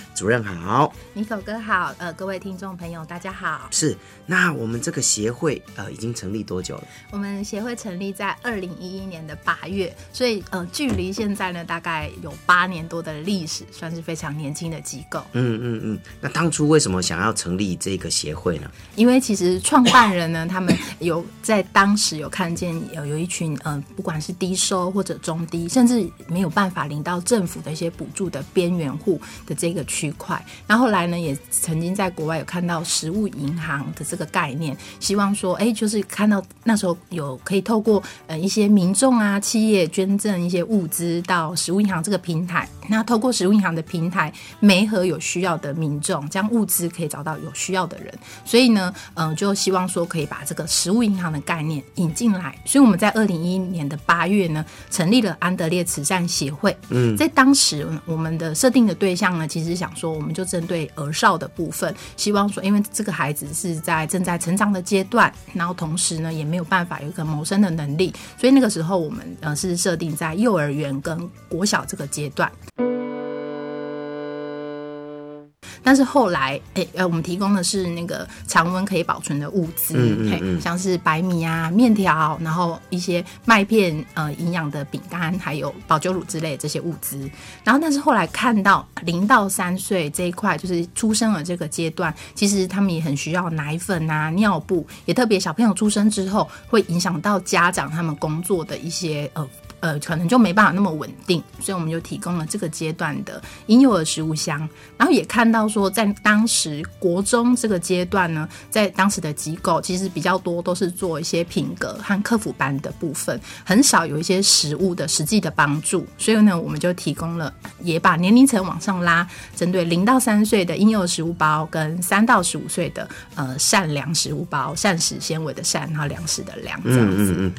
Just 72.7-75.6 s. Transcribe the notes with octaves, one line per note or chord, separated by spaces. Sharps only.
D3 B3